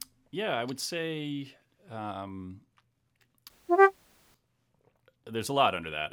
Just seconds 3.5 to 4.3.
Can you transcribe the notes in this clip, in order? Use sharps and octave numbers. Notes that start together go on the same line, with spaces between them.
F4
G4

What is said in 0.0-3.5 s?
yeah, I would say um,